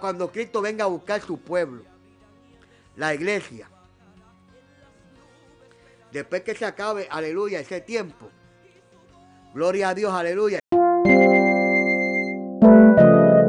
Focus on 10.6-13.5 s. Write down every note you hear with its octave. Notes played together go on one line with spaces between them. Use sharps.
F4
G3 C4 C7
G3 A3 B4
C#3 F3 A3 D#5